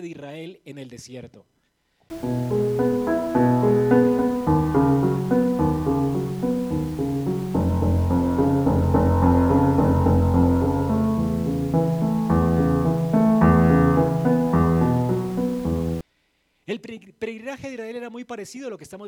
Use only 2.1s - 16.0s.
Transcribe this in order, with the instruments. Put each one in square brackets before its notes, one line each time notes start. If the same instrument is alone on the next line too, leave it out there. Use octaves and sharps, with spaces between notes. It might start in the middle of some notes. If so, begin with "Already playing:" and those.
Already playing: [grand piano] E4
B2
G#3
B3
E4
B2
G#3
B3
B3
D#2
C#3
F#3
B3
D#2
C#3
F#3
B3
D#2
C#3
F#3
F1
F1
F2
C#3
F1
F1
F2
C#3
F1
F1
F2
C#3
A3
E2
C#3
E3
A3
E2
C#3
E3
A3
E2
C#3
E3
B3
E2
B2
F#3
B3
E2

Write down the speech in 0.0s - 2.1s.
de Israel en el desierto.